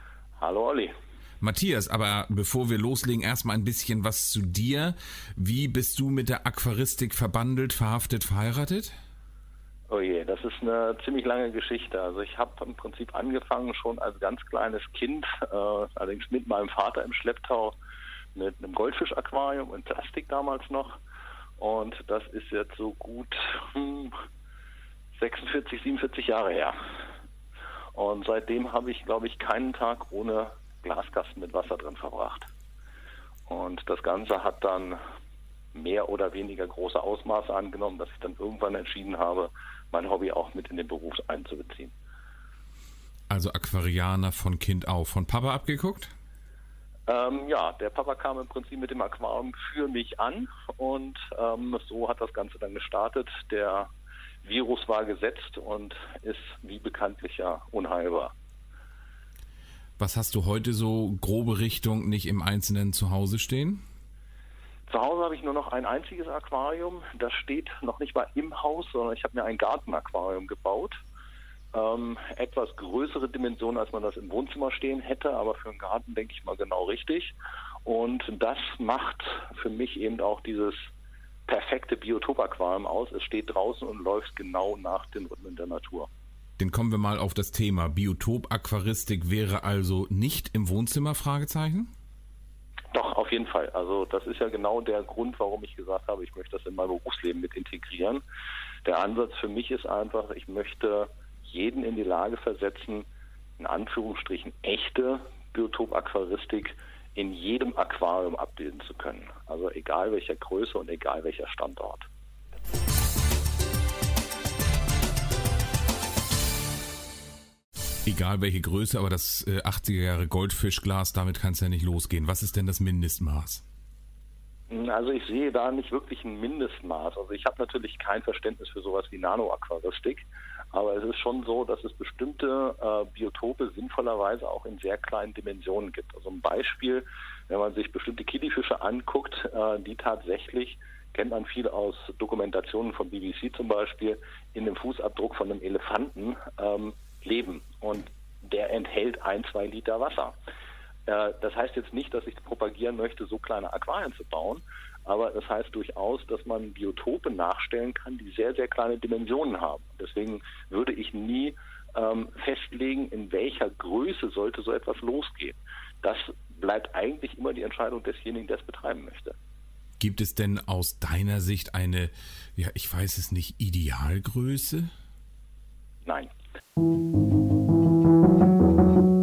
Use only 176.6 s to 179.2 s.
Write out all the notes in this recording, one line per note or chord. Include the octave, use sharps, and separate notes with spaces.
E3
E3
G#1
G#1
G#1
E3
E3
E3
F#3
F#3
E2
F#3
F#3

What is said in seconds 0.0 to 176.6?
Hallo Olli. Matthias, aber bevor wir loslegen, erstmal ein bisschen was zu dir. Wie bist du mit der Aquaristik verbandelt, verhaftet, verheiratet? Oh je, das ist eine ziemlich lange Geschichte. Also ich habe im Prinzip angefangen schon als ganz kleines Kind, äh, allerdings mit meinem Vater im Schlepptau, mit einem Goldfischaquarium in Plastik damals noch. Und das ist jetzt so gut hm, 46, 47 Jahre her. Und seitdem habe ich, glaube ich, keinen Tag ohne Glaskasten mit Wasser drin verbracht. Und das Ganze hat dann mehr oder weniger große Ausmaße angenommen, dass ich dann irgendwann entschieden habe, mein Hobby auch mit in den Beruf einzubeziehen. Also Aquarianer von Kind auf. Von Papa abgeguckt? Ähm, ja, der Papa kam im Prinzip mit dem Aquarium für mich an und ähm, so hat das Ganze dann gestartet. Der Virus war gesetzt und ist wie bekanntlich ja unheilbar. Was hast du heute so grobe Richtung nicht im Einzelnen zu Hause stehen? Zu Hause habe ich nur noch ein einziges Aquarium. Das steht noch nicht mal im Haus, sondern ich habe mir ein Gartenaquarium gebaut. Ähm, etwas größere Dimensionen, als man das im Wohnzimmer stehen hätte, aber für einen Garten denke ich mal genau richtig. Und das macht für mich eben auch dieses perfekte Biotop-Aquarium aus. Es steht draußen und läuft genau nach den Rhythmen der Natur. Dann kommen wir mal auf das Thema. Biotop-Aquaristik wäre also nicht im Wohnzimmer? Fragezeichen? Doch, auf jeden Fall. Also das ist ja genau der Grund, warum ich gesagt habe, ich möchte das in mein Berufsleben mit integrieren. Der Ansatz für mich ist einfach, ich möchte jeden in die Lage versetzen, in Anführungsstrichen echte Biotop-Aquaristik in jedem Aquarium abbilden zu können. Also egal welcher Größe und egal welcher Standort. Egal welche Größe, aber das 80er Jahre Goldfischglas, damit kann es ja nicht losgehen. Was ist denn das Mindestmaß? Also ich sehe da nicht wirklich ein Mindestmaß. Also ich habe natürlich kein Verständnis für sowas wie Nanoaquaristik, aber es ist schon so, dass es bestimmte äh, Biotope sinnvollerweise auch in sehr kleinen Dimensionen gibt. Also ein Beispiel, wenn man sich bestimmte Killifische anguckt, äh, die tatsächlich kennt man viel aus Dokumentationen von BBC zum Beispiel, in dem Fußabdruck von einem Elefanten ähm, leben und der enthält ein, zwei Liter Wasser. Äh, das heißt jetzt nicht, dass ich propagieren möchte, so kleine Aquarien zu bauen, aber das heißt durchaus, dass man Biotope nachstellen kann, die sehr, sehr kleine Dimensionen haben. Deswegen würde ich nie ähm, festlegen, in welcher Größe sollte so etwas losgehen. Das bleibt eigentlich immer die Entscheidung desjenigen, der es betreiben möchte. Gibt es denn aus deiner Sicht eine, ja, ich weiß es nicht, Idealgröße? Nein.